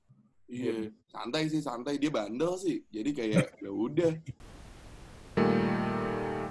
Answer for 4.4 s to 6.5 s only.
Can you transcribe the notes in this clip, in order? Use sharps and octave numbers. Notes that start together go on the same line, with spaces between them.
A#2 D#3 G3 A3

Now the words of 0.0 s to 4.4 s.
Iya, santai sih, santai. Dia bandel sih. Jadi kayak ya udah.